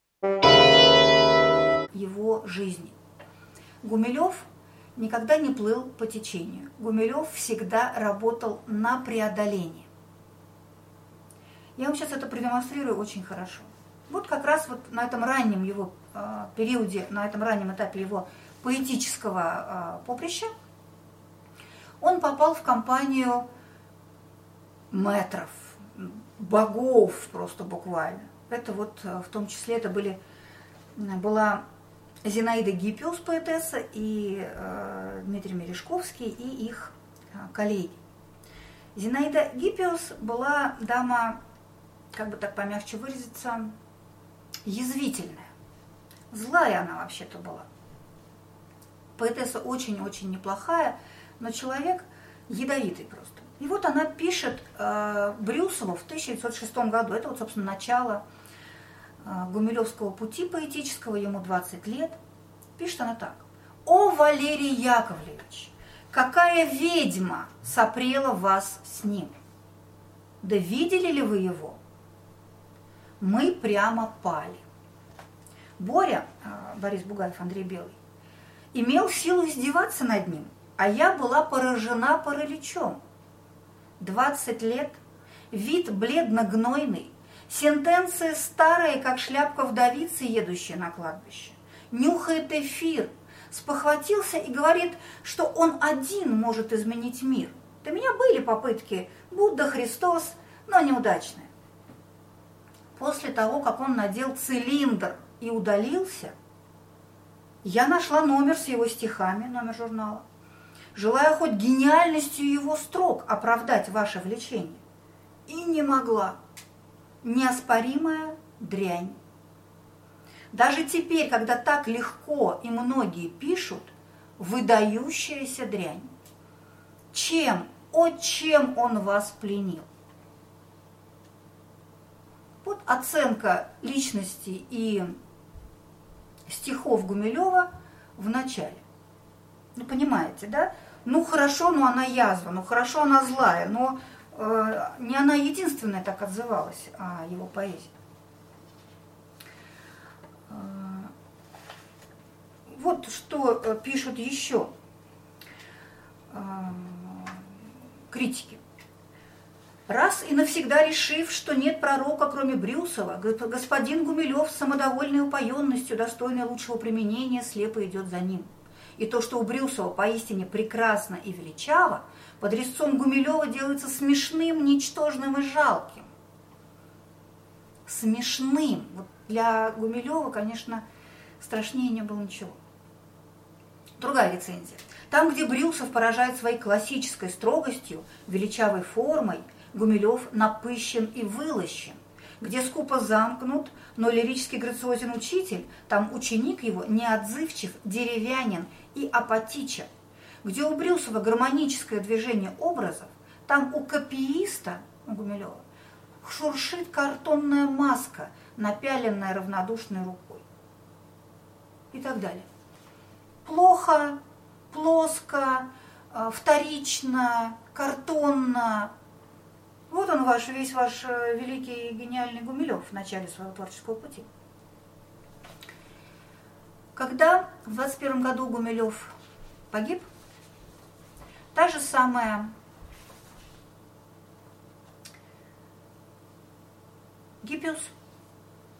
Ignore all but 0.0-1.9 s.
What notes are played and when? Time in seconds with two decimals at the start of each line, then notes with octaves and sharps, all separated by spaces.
0.23 G3
0.43 D#2 C#3 B4 E5 F5 B5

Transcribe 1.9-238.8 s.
его жизни. Гумилев никогда не плыл по течению. Гумилев всегда работал на преодоление. Я вам сейчас это продемонстрирую очень хорошо. Вот как раз вот на этом раннем его э, периоде, на этом раннем этапе его поэтического э, поприща, он попал в компанию метров, богов просто буквально. Это вот э, в том числе это были, была Зинаида Гиппиус, поэтесса, и э, Дмитрий Мережковский, и их коллеги. Зинаида Гиппиус была дама, как бы так помягче выразиться, язвительная. Злая она вообще-то была. Поэтесса очень-очень неплохая, но человек ядовитый просто. И вот она пишет э, Брюсову в 1906 году, это вот, собственно, начало э, Гумилевского пути поэтического, ему 20 лет. Пишет она так. «О, Валерий Яковлевич, какая ведьма сопрела вас с ним! Да видели ли вы его? Мы прямо пали». Боря, э, Борис Бугаев, Андрей Белый, имел силу издеваться над ним, а я была поражена параличом– 20 лет, вид бледно-гнойный, сентенции старые, как шляпка вдовицы, едущая на кладбище. Нюхает эфир, спохватился и говорит, что он один может изменить мир. До меня были попытки Будда, Христос, но неудачные. После того, как он надел цилиндр и удалился, я нашла номер с его стихами, номер журнала желая хоть гениальностью его строк оправдать ваше влечение. И не могла. Неоспоримая дрянь. Даже теперь, когда так легко и многие пишут, выдающаяся дрянь. Чем, о чем он вас пленил? Вот оценка личности и стихов Гумилева в начале. Ну, понимаете, да? Ну, хорошо, но она язва, ну, хорошо, она злая, но э, не она единственная так отзывалась о его поэзии. Э, вот что э, пишут еще э, критики. Раз и навсегда решив, что нет пророка, кроме Брюсова, господин Гумилев с самодовольной упоенностью, достойной лучшего применения, слепо идет за ним– и то, что у Брюсова поистине прекрасно и величаво, под резцом Гумилева делается смешным, ничтожным и жалким. смешным. Вот для Гумилева, конечно, страшнее не было ничего. Другая рецензия. Там, где Брюсов поражает своей классической строгостью, величавой формой, Гумилев напыщен и вылощен. Где скупо замкнут, но лирически грациозен учитель, там ученик его неотзывчив, деревянен и апатичен. Где у Брюсова гармоническое движение образов, там у копииста, у Гумилева, шуршит картонная маска, напяленная равнодушной рукой. И так далее. Плохо, плоско, э, вторично, картонно. Вот он ваш, весь ваш э, великий и гениальный Гумилев в начале своего творческого пути. Когда в 21 году Гумилев погиб, та же самая Гиппиус